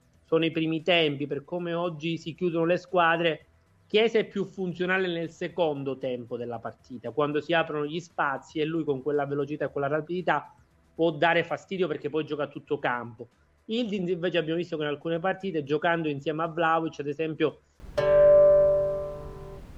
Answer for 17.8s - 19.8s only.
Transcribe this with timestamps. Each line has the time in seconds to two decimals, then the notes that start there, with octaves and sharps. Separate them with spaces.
17.98 D3 G3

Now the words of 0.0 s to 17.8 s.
sono i primi tempi, per come oggi si chiudono le squadre, Chiesa è più funzionale nel secondo tempo della partita, quando si aprono gli spazi e lui con quella velocità e quella rapidità può dare fastidio perché poi gioca a tutto campo. Ildins invece abbiamo visto che in alcune partite giocando insieme a Vlaovic ad esempio